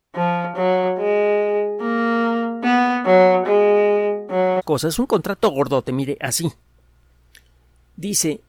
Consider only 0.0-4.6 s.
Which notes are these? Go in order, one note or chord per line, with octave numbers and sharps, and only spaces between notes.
F3
F#3
G#3
A#3
B3
F#3
G#3
F#3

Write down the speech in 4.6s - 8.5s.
cosas, un contrato gordote, mire, así. Dice,